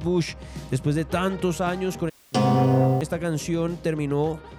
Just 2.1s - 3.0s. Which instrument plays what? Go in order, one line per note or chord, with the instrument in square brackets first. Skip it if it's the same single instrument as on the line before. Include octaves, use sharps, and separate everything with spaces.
[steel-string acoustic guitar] G#2 B3 [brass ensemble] C3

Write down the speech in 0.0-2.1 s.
Bush, después de tantos años con